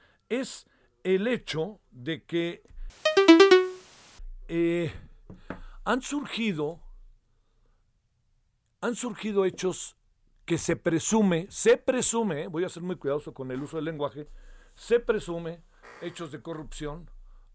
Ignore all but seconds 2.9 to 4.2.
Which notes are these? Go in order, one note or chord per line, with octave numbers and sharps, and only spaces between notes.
D#5
G4
E4
G4
F#4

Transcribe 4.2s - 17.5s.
eh, han surgido han surgido hechos que se presume, se presume, voy a ser muy cuidadoso con el uso del lenguaje, se presume hechos de corrupción